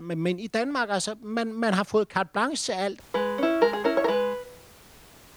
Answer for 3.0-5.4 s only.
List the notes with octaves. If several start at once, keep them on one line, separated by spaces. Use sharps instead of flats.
G#3 B4
C#4 E4
G#3 A#4
G#4
C#4 E4 A#4
C#5
A#4
G#3 B4